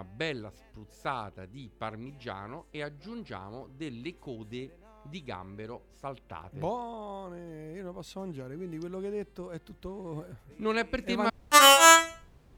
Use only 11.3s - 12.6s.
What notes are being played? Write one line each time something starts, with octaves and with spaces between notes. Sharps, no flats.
D4
C#4
E4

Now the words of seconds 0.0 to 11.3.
bella spruzzata di parmigiano e aggiungiamo delle code di gambero saltate. Buone, io lo posso mangiare, quindi quello che hai detto è tutto. Non è per te, ma